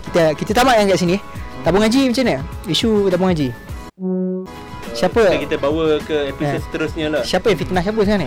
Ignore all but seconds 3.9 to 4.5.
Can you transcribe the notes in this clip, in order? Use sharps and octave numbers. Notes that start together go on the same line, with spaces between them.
F#3